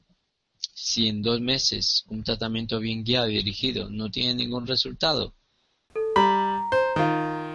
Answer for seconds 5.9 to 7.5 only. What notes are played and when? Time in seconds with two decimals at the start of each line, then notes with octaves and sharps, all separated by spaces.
5.96 A4
6.16 G3 A#5 B5
6.72 C5
6.96 D#3 F4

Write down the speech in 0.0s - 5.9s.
Si en dos meses un tratamiento bien guiado y dirigido no tiene ningún resultado,